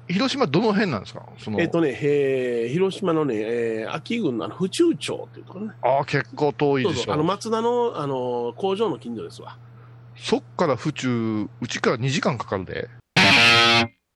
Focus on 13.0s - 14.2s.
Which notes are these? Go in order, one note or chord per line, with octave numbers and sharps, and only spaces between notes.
F#2
G2
C#3
A#2